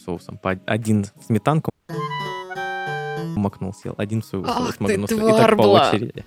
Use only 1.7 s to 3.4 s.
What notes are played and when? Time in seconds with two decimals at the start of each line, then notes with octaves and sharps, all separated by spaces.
1.89 E3
1.93 D3
1.98 C6
2.09 B5
2.20 G3
2.25 F#3
2.49 F#5
2.56 F#3 G5
2.87 D3
3.17 E3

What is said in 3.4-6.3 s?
макнул, съел, один соевый Ах соус ты, макнул, съел. И так по тварбла. очереди.